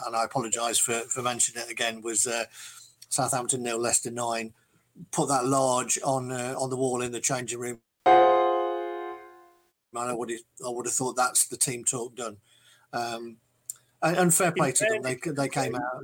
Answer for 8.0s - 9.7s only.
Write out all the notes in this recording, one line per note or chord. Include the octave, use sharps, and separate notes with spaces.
F4 G#4 C5 F#5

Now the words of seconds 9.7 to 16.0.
And I would have, I would have thought that's the team talk done. Um, and, and, fair play in to them, they they came out.